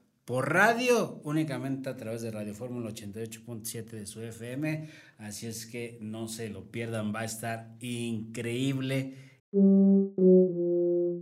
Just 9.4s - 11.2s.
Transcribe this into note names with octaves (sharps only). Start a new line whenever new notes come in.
G3
F#3
F3